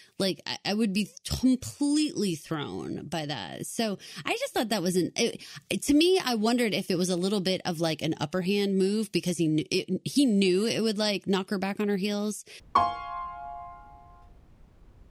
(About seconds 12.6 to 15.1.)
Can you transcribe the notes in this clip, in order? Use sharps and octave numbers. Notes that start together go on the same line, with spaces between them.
F5 G#5 C6 C#6